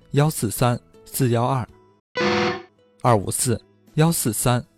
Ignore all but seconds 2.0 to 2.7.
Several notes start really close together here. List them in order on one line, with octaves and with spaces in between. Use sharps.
B4 F4 F#4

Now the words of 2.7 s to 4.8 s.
二五四幺四三